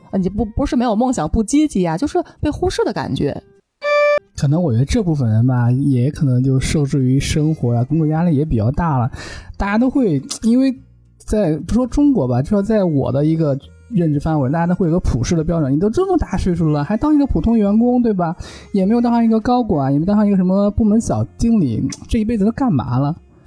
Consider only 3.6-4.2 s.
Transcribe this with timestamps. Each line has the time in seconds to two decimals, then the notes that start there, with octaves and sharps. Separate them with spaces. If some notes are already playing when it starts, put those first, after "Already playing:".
3.83 D5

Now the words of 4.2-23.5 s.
可能我觉得这部分人吧，也可能就受制于生活啊，工作压力也比较大了，大家都会因为。在不说中国吧，就说在我的一个认知范围，大家都会有个普世的标准。你都这么大岁数了，还当一个普通员工，对吧？也没有当上一个高管，也没当上一个什么部门小经理，这一辈子都干嘛了？